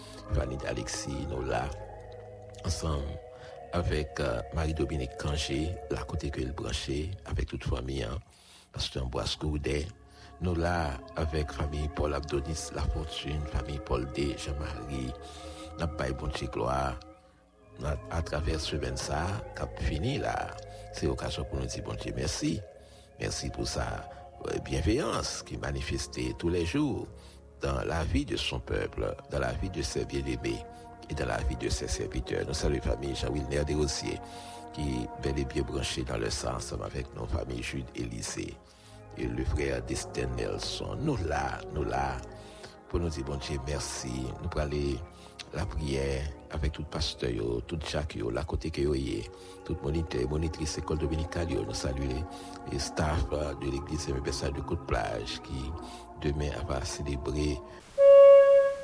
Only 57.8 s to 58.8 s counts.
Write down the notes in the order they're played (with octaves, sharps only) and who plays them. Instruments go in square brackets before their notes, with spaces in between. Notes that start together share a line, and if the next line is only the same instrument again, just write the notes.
[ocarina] C#5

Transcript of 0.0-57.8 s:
Vanille Alexis, nous là ensemble avec euh, Marie-Dominique Cangé, la côté que branché, avec toute famille, hein, Pasteur Ambroise Goudet. Nous là, avec famille Paul Abdonis, La Fortune, famille Paul D, Jean-Marie, n'a pas bon gloire. À travers ce ça, cap fini là, c'est l'occasion pour nous dire bon Dieu merci. Merci pour sa bienveillance qui manifestait tous les jours dans la vie de son peuple, dans la vie de ses bien-aimés et dans la vie de ses serviteurs. Nous saluons famille Jean-Wilner Desrossiers, qui bel et bien branché dans le ensemble avec nos familles Jude Élysée et le frère Destin Nelson. Nous là, nous là, pour nous dire, bon Dieu, merci. Nous pour aller la prière avec tout pasteur, yo, tout chaque la côté que est, tout moniteur, monitrice école dominicale, nous saluer les staff euh, de l'église MBSA de Côte-Plage qui demain va célébrer